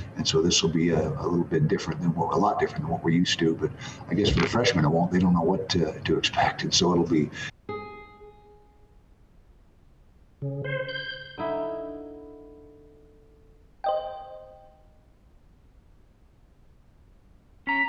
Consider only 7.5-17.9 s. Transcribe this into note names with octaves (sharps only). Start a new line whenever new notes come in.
G#4
C#3
C5
G6
D3 D#4 E4
C5 D#5 G5
C#4 A#5 B6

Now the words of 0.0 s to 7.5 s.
and so this will be a, a little bit different than what a lot different than what we're used to. But I guess for the freshmen, it won't. They don't know what to, to expect, and so it'll be